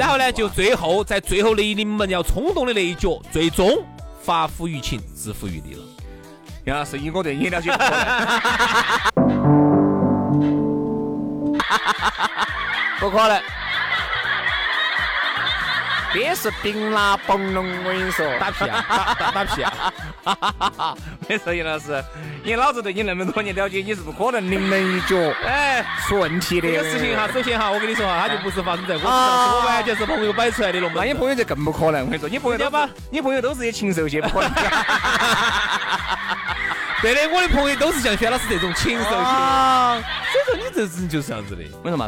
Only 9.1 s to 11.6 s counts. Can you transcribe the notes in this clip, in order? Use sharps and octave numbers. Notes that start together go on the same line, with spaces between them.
G1
D3
G2
G1
D3
A3
A3
A3
D4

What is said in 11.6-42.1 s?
不可能。别是冰拉崩隆，我跟你说，打屁啊， 打打打屁啊！没事，杨老师，你老子对你那么多年了解，你是不可能临门一脚，哎，出问题的。这个事情哈，首先哈，我跟你说哈，它就不是发生在我身上，我完全是朋友摆出来的龙门。那你朋友就更不可能，我跟你说，你朋友都把，你朋友都是些禽兽些，不可能。对的，我的朋友都是像轩老师这种禽兽啊，所以说你这人就是这样子的，为什么？